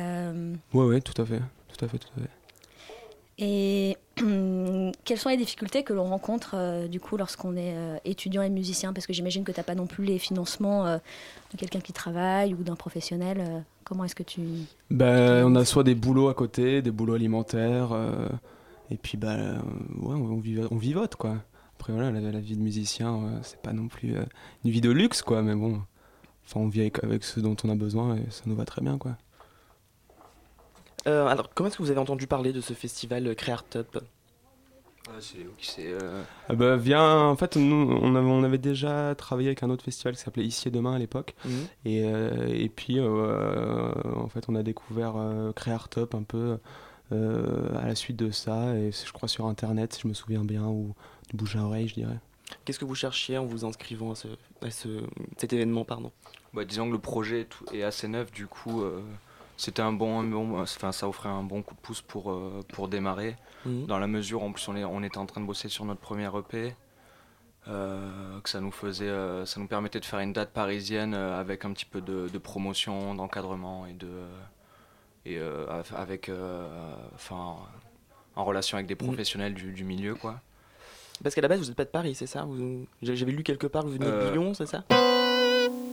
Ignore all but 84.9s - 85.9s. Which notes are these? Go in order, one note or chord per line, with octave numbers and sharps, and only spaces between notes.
B3 C#4 B4 C5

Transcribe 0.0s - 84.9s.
euh, ouais, tout à fait, tout à fait, tout à fait. Et quelles sont les difficultés que l'on rencontre euh, du coup lorsqu'on est euh, étudiant et musicien? Parce que j'imagine que tu n'as pas non plus les financements euh, de quelqu'un qui travaille ou d'un professionnel. comment est-ce que tu... Bah, on a soit des boulots à côté, des boulots alimentaires, et puis bah, euh, ouais, on, vivote, on vivote quoi. Après voilà, la, la vie de musicien, euh, c'est pas non plus euh, une vie de luxe quoi, mais bon, enfin on vit avec, avec ce dont on a besoin et ça nous va très bien quoi. Euh, alors, comment est-ce que vous avez entendu parler de ce festival CréaRtop c'est Léo qui s'est. euh, Ah bah, viens, en fait, nous, on avait, on avait déjà travaillé avec un autre festival qui s'appelait Ici et Demain à l'époque. Mhm. Et, euh, et puis, euh, en fait, on a découvert euh, CréaRtop un peu euh, à la suite de ça. Et c'est, je crois sur Internet, si je me souviens bien, ou bouche à oreille, je dirais. Qu'est-ce que vous cherchiez en vous inscrivant à, ce, à ce- cet événement pardon? Bah, disons que le projet est, tout- est assez neuf, du coup, euh, c'était un bon, un bon- enfin, ça offrait un bon coup de pouce pour, euh, pour démarrer. Mhm. Dans la mesure, en plus, on, est, on était en train de bosser sur notre premier EP, euh, que ça nous faisait, euh, ça nous permettait de faire une date parisienne euh, avec un petit peu de, de promotion, d'encadrement et de, et euh, av- avec, euh, enfin, en relation avec des Mhm. professionnels du, du milieu, quoi. Parce qu'à la base, vous n'êtes pas de Paris, c'est ça? Vous- J'avais lu quelque part que vous veniez de Euh, Lyon, c'est ça?